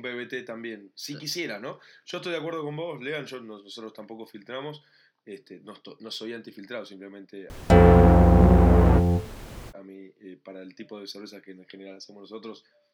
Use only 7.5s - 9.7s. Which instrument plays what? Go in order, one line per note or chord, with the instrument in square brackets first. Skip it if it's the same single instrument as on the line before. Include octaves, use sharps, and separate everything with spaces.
[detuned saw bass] B1 [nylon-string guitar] F2